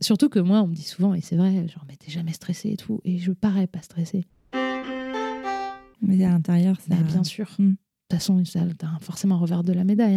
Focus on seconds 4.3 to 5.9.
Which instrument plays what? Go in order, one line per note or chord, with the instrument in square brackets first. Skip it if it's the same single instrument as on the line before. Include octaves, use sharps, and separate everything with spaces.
[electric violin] C4 [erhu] G4
[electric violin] C4
[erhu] A4
G4